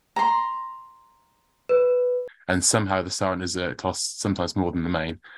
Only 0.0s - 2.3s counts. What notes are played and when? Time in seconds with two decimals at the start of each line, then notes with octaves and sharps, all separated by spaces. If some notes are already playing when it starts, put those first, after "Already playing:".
0.16 A#5 C6
1.69 B4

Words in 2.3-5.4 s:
and somehow the starter and dessert costs sometimes more than the main.